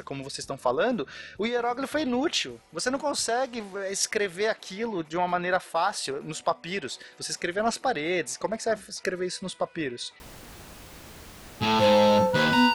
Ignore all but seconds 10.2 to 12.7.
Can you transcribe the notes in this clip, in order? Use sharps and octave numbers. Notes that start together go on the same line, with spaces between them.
A2 A4
G#2 C5
D#2 B4
B3 A#5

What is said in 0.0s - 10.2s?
como vocês estão falando, o hieróglifo é inútil. Você não consegue escrever aquilo de uma maneira fácil nos papiros. Você escrever nas paredes. Como é que você vai escrever isso nos papiros?